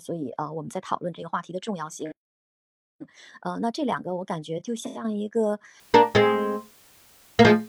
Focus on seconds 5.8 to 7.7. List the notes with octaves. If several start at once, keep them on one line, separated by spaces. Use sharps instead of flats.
A#3 D4
G#3 C4
A#3
F3 G#3